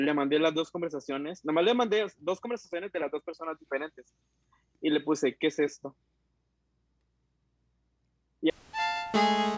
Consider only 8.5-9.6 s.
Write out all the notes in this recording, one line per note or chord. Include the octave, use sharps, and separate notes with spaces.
F5 A5
G#3 A3 G#4